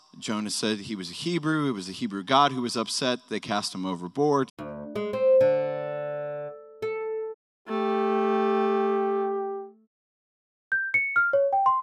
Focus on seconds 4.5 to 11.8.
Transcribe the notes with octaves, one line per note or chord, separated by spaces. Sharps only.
D2
G#3
C4
D3
A4
A3 G4
G6
C#7
F6
C#5
G5
C6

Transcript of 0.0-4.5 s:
Jonah said he was a Hebrew. It was a Hebrew God who was upset. They cast him overboard.